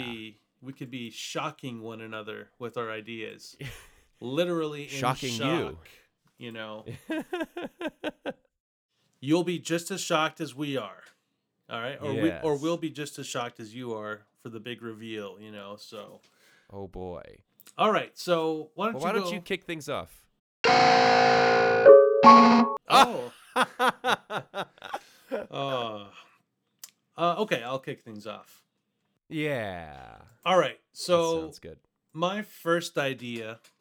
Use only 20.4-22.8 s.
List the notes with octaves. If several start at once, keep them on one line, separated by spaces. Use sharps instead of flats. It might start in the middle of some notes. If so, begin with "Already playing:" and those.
A#4 C5 F#5
G#4 A4 C#5
A#3 B3 G#5 A5 C#6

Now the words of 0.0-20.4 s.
be we could be shocking one another with our ideas, literally shocking shock, you. You know, you'll be just as shocked as we are. All right, or yes. we or we'll be just as shocked as you are for the big reveal, you know. So, Oh boy. All right. So why don't Well, you why don't go- you kick things off?